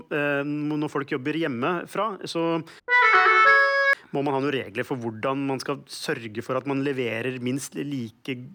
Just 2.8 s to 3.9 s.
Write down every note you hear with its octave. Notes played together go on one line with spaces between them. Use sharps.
B4
A4
F#4
A4
C#5